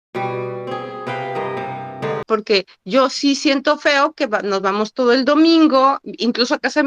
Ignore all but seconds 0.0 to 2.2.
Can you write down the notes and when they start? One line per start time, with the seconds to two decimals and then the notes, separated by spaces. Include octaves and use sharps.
0.15 B2 G3
0.67 C4 G#4
1.07 C3 B4 F5 G5
1.35 G2 A#4 D#5
1.57 C3
2.02 G2 D3 G#3 D#4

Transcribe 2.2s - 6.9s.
Porque yo sí siento feo que nos vamos todo el domingo, incluso a casa de